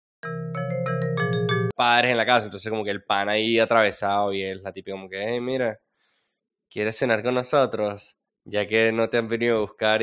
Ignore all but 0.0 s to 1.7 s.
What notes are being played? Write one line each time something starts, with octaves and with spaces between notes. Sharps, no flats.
C3 E3 A#4
C3 F3 C#5
C5
C3 E3 A#4
A#4
A#2 F3 G#4
G#4
A#2 F3 G4